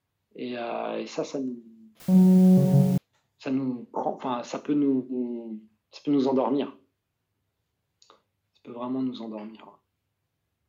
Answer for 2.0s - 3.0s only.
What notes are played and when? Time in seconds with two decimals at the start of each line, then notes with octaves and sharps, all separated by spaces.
2.08 F#3
2.57 C#3
2.74 C#3